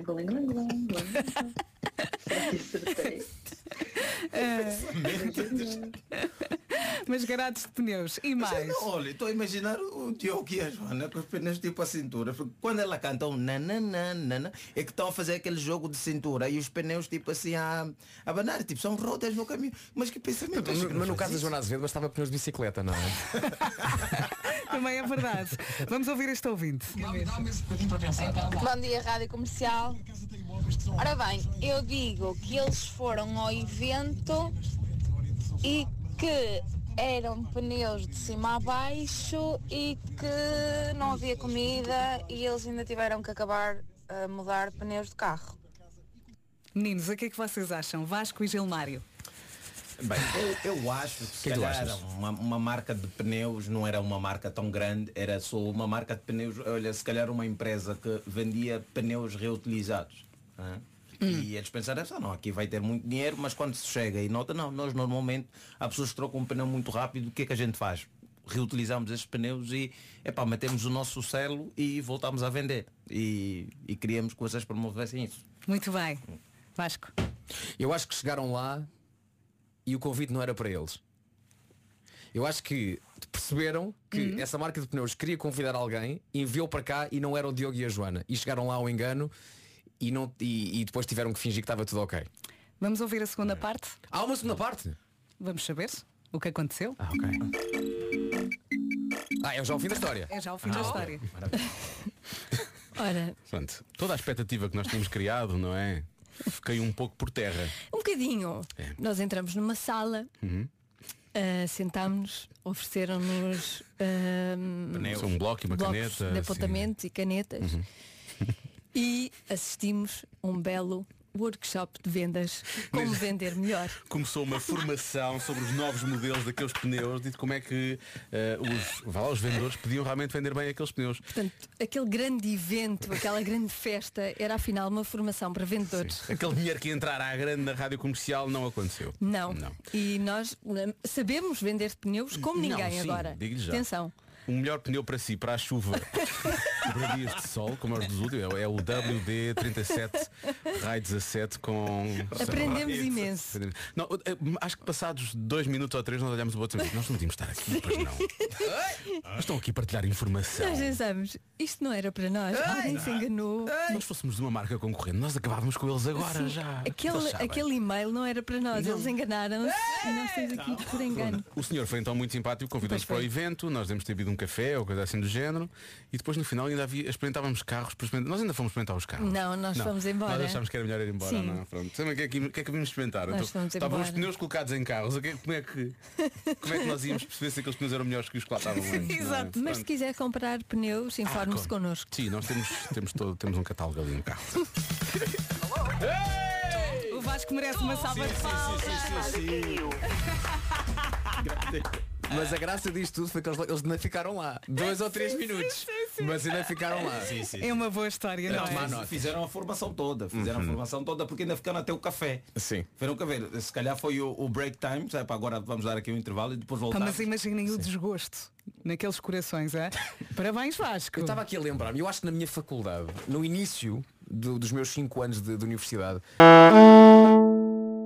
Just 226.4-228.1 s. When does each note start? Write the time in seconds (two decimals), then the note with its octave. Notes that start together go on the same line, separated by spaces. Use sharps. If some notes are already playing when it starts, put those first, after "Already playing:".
Already playing: E3
226.73 A3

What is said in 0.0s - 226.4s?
Gling, gling, gling, gling. Que acertei? Mascarados de pneus. E mais? Não, olha, estou a imaginar o Diogo e a Joana com os pneus tipo a cintura. Porque quando ela canta um nananana, é que estão a fazer aquele jogo de cintura e os pneus tipo assim a, a abanar, tipo, são rodas no caminho. Mas que pensamento Mas, mas no caso da? Joana Azevedo bastava pneus de bicicleta, não é? Também é verdade. Vamos ouvir este ouvinte. Bom dia, Rádio Comercial. Ora bem, eu digo que eles foram ao evento e que eram pneus de cima a baixo e que não havia comida e eles ainda tiveram que acabar a mudar pneus de carro. Meninos, o que é que vocês acham? Vasco e Gilmário. Bem, eu, eu acho que se Que é calhar uma, uma marca de pneus não era uma marca tão grande, era só uma marca de pneus, olha, se calhar uma empresa que vendia pneus reutilizados. é? E eles pensaram, "Ah, não, aqui vai ter muito dinheiro, mas quando se chega e nota, não, nós normalmente há pessoas que trocam um pneu muito rápido, o que é que a gente faz? Reutilizamos esses pneus e epá, metemos o nosso selo e voltamos a vender. E, e queríamos que vocês promovessem isso. Muito bem. Vasco. Eu acho que chegaram lá e o convite não era para eles. Eu acho que perceberam que Uhum. essa marca de pneus queria convidar alguém, enviou para cá e não era o Diogo e a Joana. E chegaram lá ao engano e, não, e, e depois tiveram que fingir que estava tudo ok. Vamos ouvir a segunda parte? Há uma segunda parte? Vamos saber o que aconteceu? Ah, ok. Ah, é já o fim da história. É já o fim da Ah, história. Ora, Portanto, toda a expectativa que nós tínhamos criado, não é? Caiu um pouco por terra. um bocadinho. Nós entramos numa sala, Uhum. ah, sentámos-nos, ofereceram-nos Pneus. Um bloco e uma caneta, de assim. apontamentos e canetas Uhum. e assistimos um belo workshop de vendas como vender melhor. Começou uma formação sobre os novos modelos daqueles pneus e de como é que eh, os, lá, os vendedores podiam realmente vender bem aqueles pneus. Portanto, aquele grande evento, aquela grande festa era afinal uma formação para vendedores. Aquele dinheiro que entrar à grande na rádio comercial não aconteceu. Não. Não. E nós sabemos vender pneus como Não, ninguém sim, agora. Atenção. O melhor pneu para si, para a chuva para dias de sol, como é os dos últimos, é o WD-37 Rai 17 com... Aprendemos imenso. Não, eh, acho que passados dois minutos ou três nós olhamos o outro e nós não de estar aqui, pois não. Estão aqui a partilhar informação. Nós pensamos, isto não era para nós, alguém se enganou. Se nós fôssemos de uma marca concorrente, nós acabávamos com eles agora Sim, já. Aquele, aquele e-mail não era para nós, Não. eles enganaram-se e nós estamos aqui por engano. O senhor foi então muito simpático, convidou-nos para o evento, nós devemos ter bebido um café ou coisa assim do género e depois no final ainda havia, experimentávamos carros, experimentar- nós ainda fomos experimentar os carros. Não, nós fomos embora. Nós achámos que era melhor ir embora, Sim. não? Pronto. Sabe o que é que, que, é que vimos experimentar? Nós fomos estavam os pneus colocados em carros, é- como, é que, como é que nós íamos perceber se aqueles pneus eram melhores que os que lá estavam antes? não é? Mas se quiser comprar pneus, informe-se Como? connosco. Sim, nós temos, temos, todo, temos um catálogo ali no carro. O Vasco merece uma salva de palmas. Mas a graça disto tudo foi que eles, eles ainda ficaram lá. Dois ou três minutos. Mas ainda ficaram lá. É uma boa história, não, Não, é? Fizeram a formação toda, fizeram Uhum. a formação toda porque ainda ficaram até o café. Sim. Fizeram o café. Se calhar foi o, o break time, sabe? Agora vamos dar aqui um intervalo e depois voltar. mas imaginem o desgosto naqueles corações, é? Parabéns, Vasco. Eu estava aqui a lembrar-me, eu acho que na minha faculdade, no início do- dos meus 5 anos de, de universidade,